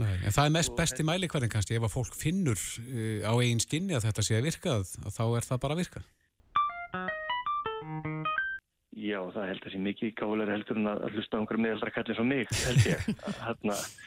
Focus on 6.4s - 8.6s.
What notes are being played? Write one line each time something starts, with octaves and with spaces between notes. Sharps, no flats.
D6
F5
F#3
D#5
B5
D6
A4
D#3
D#3
D#5
G6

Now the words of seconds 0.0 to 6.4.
Nei, en það er mest besti mælikvarðin kannski ef að fólk finnur uh, á eigin skinni að þetta sé að virka að, að þá er það bara að virka.